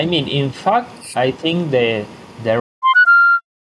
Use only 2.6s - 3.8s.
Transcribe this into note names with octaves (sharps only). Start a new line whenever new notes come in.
C6
F#6
F6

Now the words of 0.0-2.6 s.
mean, in fact, I think the the